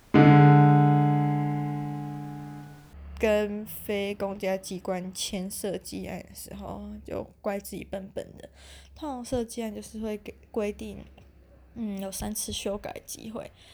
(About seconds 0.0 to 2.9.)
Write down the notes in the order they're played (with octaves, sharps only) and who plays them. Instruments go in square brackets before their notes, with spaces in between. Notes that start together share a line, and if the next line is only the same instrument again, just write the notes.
[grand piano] D3 G#3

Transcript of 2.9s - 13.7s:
跟非公家机关签设计案的时候，就怪自己笨笨的。通常设计案就是会给规定，嗯，有三次修改机会。